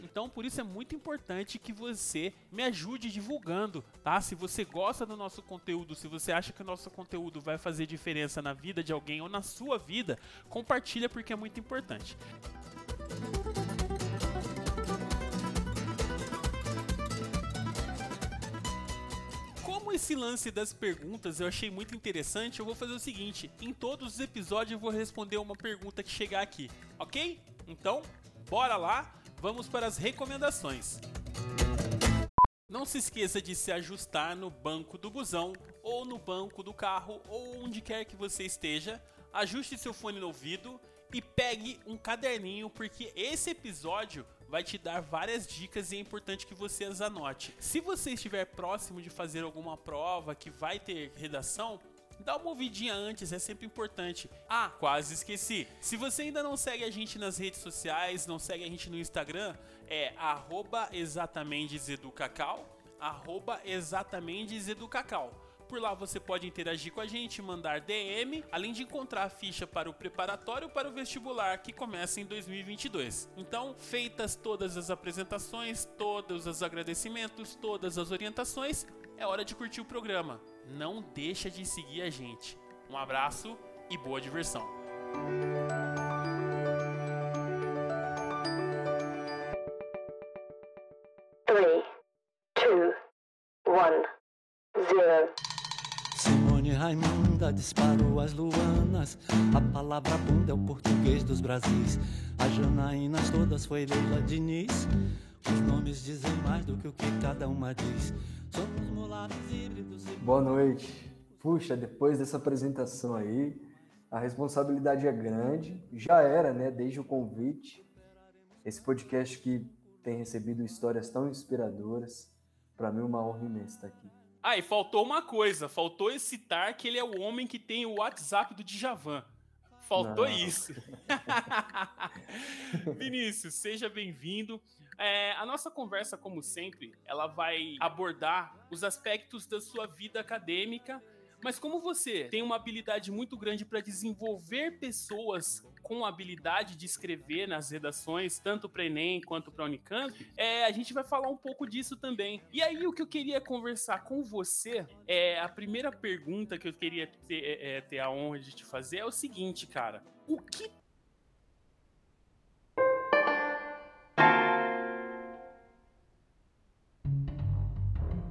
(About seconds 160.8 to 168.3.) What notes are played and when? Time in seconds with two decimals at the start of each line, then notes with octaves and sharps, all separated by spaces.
162.78 C5
163.13 D5
163.27 D4
164.18 A#3 C4 F4 F#4 G#5 A5
167.05 C#3
167.28 D4
167.39 G1
167.76 G1
167.95 D1
168.11 F3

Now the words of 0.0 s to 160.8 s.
Então, por isso é muito importante que você me ajude divulgando, tá? Se você gosta do nosso conteúdo, se você acha que o nosso conteúdo vai fazer diferença na vida de alguém ou na sua vida, compartilha porque é muito importante importante. Como esse lance das perguntas eu achei muito interessante, eu vou fazer o seguinte: em todos os episódios eu vou responder uma pergunta que chegar aqui, ok? Então, bora lá, vamos para as recomendações. Não se esqueça de se ajustar no banco do busão, ou no banco do carro, ou onde quer que você esteja. Ajuste seu fone no ouvido e pegue um caderninho, porque esse episódio vai te dar várias dicas e é importante que você as anote. Se você estiver próximo de fazer alguma prova que vai ter redação, Dá uma ouvidinha antes, é sempre importante. Ah, quase esqueci. Se você ainda não segue a gente nas redes sociais, não segue a gente no Instagram, é arroba exatamenteseducacau, arroba exatamenteseducacau. Por lá você pode interagir com a gente, mandar DM, além de encontrar a ficha para o preparatório para o vestibular que começa em 2022. Então, feitas todas as apresentações, todos os agradecimentos, todas as orientações, é hora de curtir o programa. Não deixa de seguir a gente. Um abraço e boa diversão. Three, two, one, zero. Simone Raimunda disparou as luanas. A palavra bunda é o português dos Brasis. As Janaínas todas foi Leila Diniz. Os nomes dizem mais do que o que cada uma diz. Somos mulatos híbridos e... Boa noite. Puxa, depois dessa apresentação aí, a responsabilidade é grande. Já era, né, desde o convite. Esse podcast que tem recebido histórias tão inspiradoras. Para mim, uma honra imensa estar aqui. Ah, e faltou uma coisa. Faltou citar que ele é o homem que tem o WhatsApp do Djavan. Faltou Não. isso. Vinícius, seja bem-vindo. É, a nossa conversa, como sempre, ela vai abordar os aspectos da sua vida acadêmica. Mas como você tem uma habilidade muito grande para desenvolver pessoas com a habilidade de escrever nas redações, tanto para Enem quanto para Unicamp, é, a gente vai falar um pouco disso também. E aí o que eu queria conversar com você é a primeira pergunta que eu queria ter, é, ter a honra de te fazer é o seguinte, cara: o que